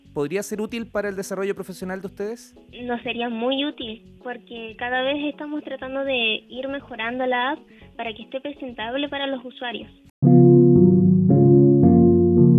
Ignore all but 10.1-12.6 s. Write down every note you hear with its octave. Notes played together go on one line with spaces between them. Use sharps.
C#3 F3 B3 F4
G#2 D#3 F#3
C#3 G#3 C#4 F4
F#2 F3 A#3 F4
C#3 F3 A#3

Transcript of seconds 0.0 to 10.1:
¿Podría ser útil para el desarrollo profesional de ustedes? Nos sería muy útil porque cada vez estamos tratando de ir mejorando la app para que esté presentable para los usuarios.